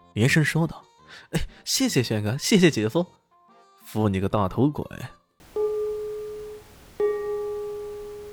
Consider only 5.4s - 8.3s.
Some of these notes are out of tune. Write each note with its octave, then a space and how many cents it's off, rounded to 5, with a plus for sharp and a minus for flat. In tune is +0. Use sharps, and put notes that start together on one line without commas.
G#4 +35
G#4 +0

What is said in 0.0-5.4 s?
连声说道：“哎，谢谢轩哥，谢谢姐夫。”扶你个大头鬼！